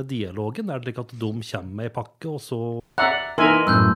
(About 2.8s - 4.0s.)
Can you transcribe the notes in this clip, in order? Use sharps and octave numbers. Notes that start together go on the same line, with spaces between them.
D5 E5 F#5 A#5 F#6
E3 D#4 A#4 E5 G#5 C6
F#2 A2 E6 F#6 G6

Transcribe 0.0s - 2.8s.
dialogen? Er det slik at de kommer med ei pakke, og så